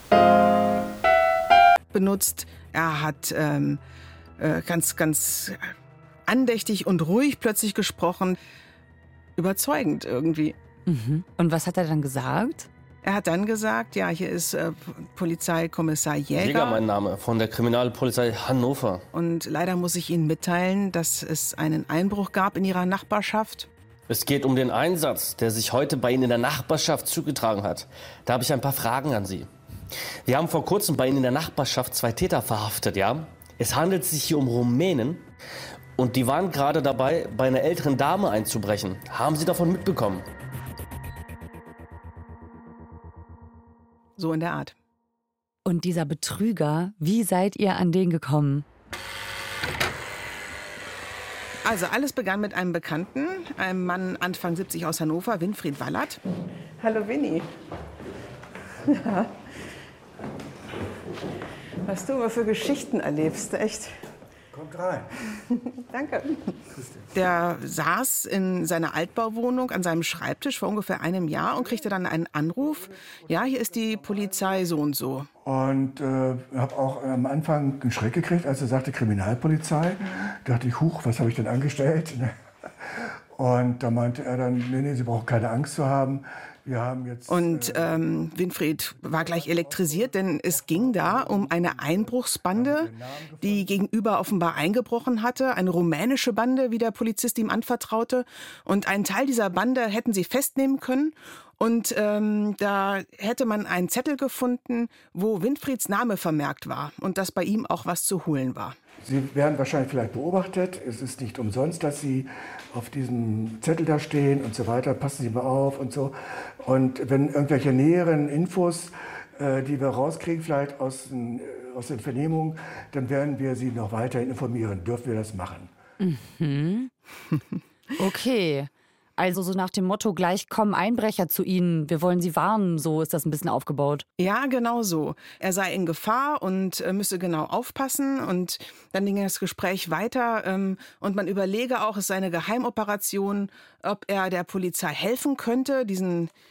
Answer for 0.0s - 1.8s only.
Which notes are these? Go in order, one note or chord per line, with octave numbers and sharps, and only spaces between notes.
G#2 F3 G#3 C4 D#5 F5
E5 F#5
F5 G5